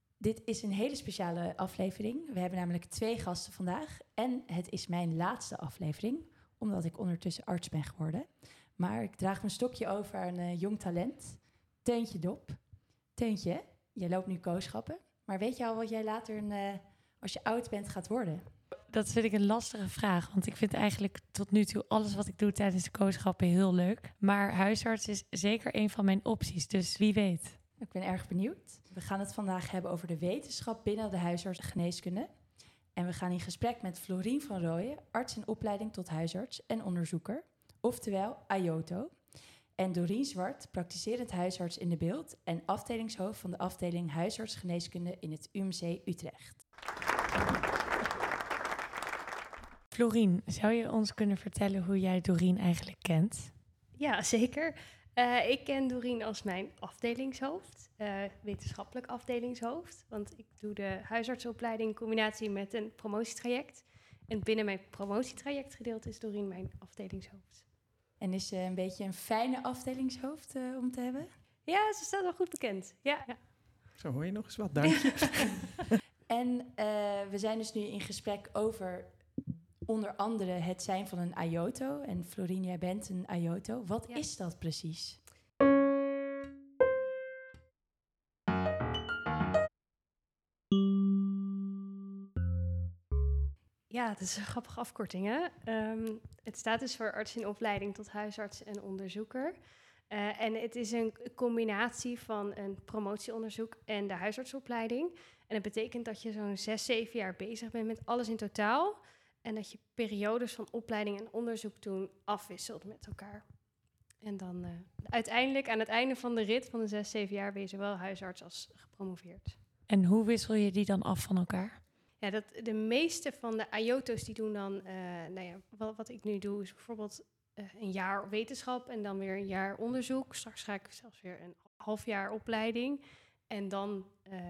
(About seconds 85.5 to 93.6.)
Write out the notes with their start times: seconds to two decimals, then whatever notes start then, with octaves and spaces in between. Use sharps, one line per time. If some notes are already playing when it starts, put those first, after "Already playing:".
85.60 C#4
86.80 C5
88.48 F#2
88.66 D#5
88.80 D#1
88.94 F#7
89.09 F6
89.26 D#2
89.40 F#2
89.54 D#5
90.72 G3
92.36 F2
93.12 C#2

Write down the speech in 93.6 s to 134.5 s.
Ja, het is een grappige afkorting. Hè? Um, het staat dus voor arts in opleiding tot huisarts en onderzoeker. Uh, en het is een combinatie van een promotieonderzoek en de huisartsopleiding. En dat betekent dat je zo'n zes, zeven jaar bezig bent met alles in totaal. En dat je periodes van opleiding en onderzoek doen afwisselt met elkaar. En dan uh, uiteindelijk aan het einde van de rit van de zes, zeven jaar ben je zowel huisarts als gepromoveerd. En hoe wissel je die dan af van elkaar? Ja, dat, de meeste van de IOTO's die doen dan, uh, nou ja, wat, wat, ik nu doe is bijvoorbeeld uh, een jaar wetenschap en dan weer een jaar onderzoek. Straks ga ik zelfs weer een half jaar opleiding en dan